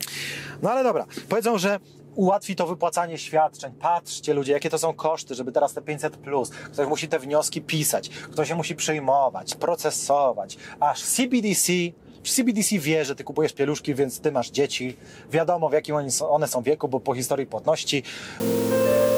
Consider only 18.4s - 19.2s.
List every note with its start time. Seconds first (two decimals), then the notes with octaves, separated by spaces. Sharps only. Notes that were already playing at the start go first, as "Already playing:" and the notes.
Already playing: A2 F3 A3 C4 A#4
18.71 C5
18.85 D5
18.99 C5